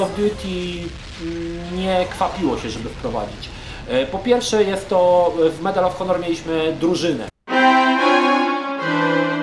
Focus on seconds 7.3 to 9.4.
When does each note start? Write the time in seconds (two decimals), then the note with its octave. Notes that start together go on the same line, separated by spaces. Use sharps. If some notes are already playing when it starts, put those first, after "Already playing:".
7.50 C4 E4 C5 G5
7.98 C4 D4 E4 F4 C#5 G#5
8.43 C#4
8.80 E3 D4 B4 C5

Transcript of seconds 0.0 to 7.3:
of Duty yy, nie kwapiło się, żeby wprowadzić. E, po pierwsze jest to, w Medal of Honor mieliśmy drużynę.